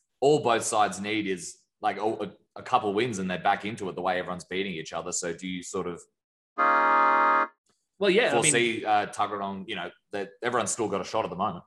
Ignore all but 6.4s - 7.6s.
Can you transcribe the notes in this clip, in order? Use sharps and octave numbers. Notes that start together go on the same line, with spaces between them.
A#3 C#4 D#4 F4 G#4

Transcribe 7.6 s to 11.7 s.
well, yeah, foresee I mean, uh, Tuggeranong, you know, that everyone's still got a shot at the moment.